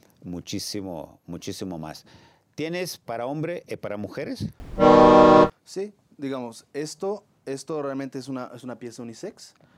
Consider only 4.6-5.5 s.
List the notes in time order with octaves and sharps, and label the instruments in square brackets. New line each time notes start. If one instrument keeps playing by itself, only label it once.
[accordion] B2 D#3 G3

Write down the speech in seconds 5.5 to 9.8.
Sí, digamos, esto, esto realmente es una, es una pieza unisex.